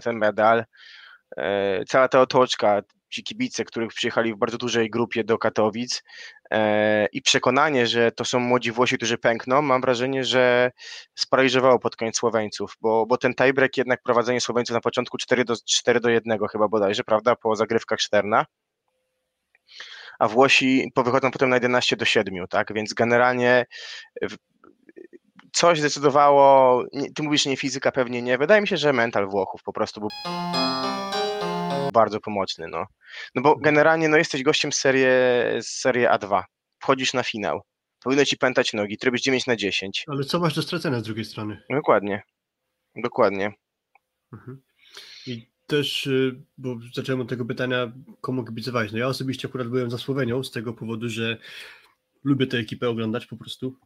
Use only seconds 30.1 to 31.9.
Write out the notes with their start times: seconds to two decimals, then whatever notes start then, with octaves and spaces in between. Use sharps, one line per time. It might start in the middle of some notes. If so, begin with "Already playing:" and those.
Already playing: G#5
30.25 F3
30.53 C3 G#5
30.83 G3
31.12 G#3 G5
31.41 F3
31.70 C#3